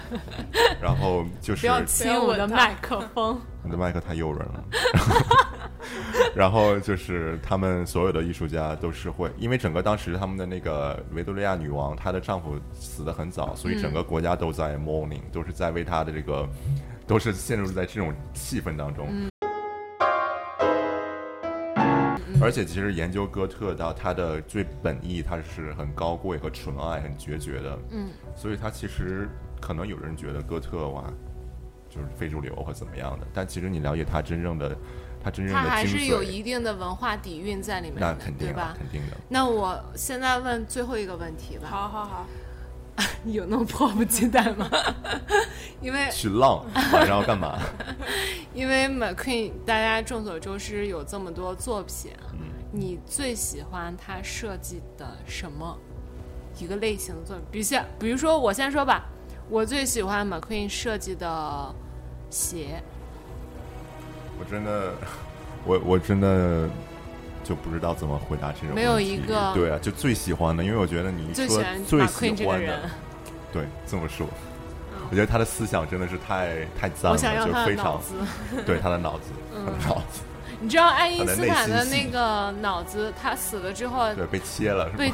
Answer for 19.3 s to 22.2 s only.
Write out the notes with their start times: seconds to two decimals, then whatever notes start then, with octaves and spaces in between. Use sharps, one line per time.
19.42 G#4
20.00 C#5 D#5 F5 G5 C6 D6
20.59 D#4 G#4 B4 C5 D#5 E5
21.43 E4
21.76 C#2 A#2 E3 C#4 A5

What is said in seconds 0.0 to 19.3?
然后就是不要亲我的麦克风。你的麦克太诱人了。然后就是他们所有的艺术家都是会，因为整个当时他们的那个维多利亚女王，她的丈夫死得很早，所以整个国家都在 mourning，、都是在为她的这个，都是陷入在这种气氛当中。